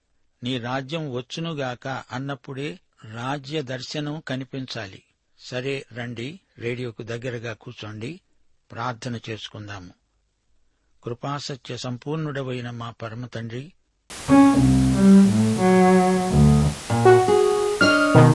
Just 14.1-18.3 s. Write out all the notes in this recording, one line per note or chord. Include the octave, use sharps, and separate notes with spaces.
C#4
C2
G3
A2
F#3
D2
A#2
F#4
G#4
D4 C#5 D#5 F6
B2 D#3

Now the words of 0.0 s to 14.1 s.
నీ రాజ్యం వచ్చునుగాక అన్నప్పుడే రాజ్య దర్శనం కనిపించాలి. సరే రండి రేడియోకు దగ్గరగా కూర్చోండి ప్రార్థన చేసుకుందాము. కృపాసత్య సంపూర్ణుడవైన మా పరమ తండ్రి